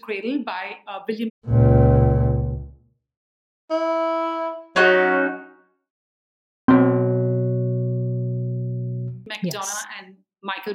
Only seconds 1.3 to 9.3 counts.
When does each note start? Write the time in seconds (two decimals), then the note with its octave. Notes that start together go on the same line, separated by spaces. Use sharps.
1.47 C#2 A#2
3.71 E4
4.76 F#3 C#4 D#4 F#4
6.68 B2 F#3 C4